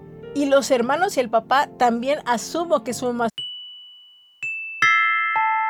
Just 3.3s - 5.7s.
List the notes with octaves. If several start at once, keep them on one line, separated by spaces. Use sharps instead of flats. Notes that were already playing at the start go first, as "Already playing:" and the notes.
F#7
E7
E6 G#6 A6 B6 C7 G7
A5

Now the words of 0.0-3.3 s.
y los hermanos y el papá también asumo que su